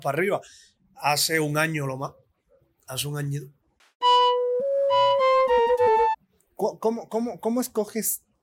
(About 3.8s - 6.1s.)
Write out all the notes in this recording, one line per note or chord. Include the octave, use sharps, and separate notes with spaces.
B4 B5
C#5
B5
C5 C6
B4 A#5
A#4
B4
B4 A5
A4
A#4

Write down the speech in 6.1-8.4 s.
¿Cómo, cómo, cómo escoges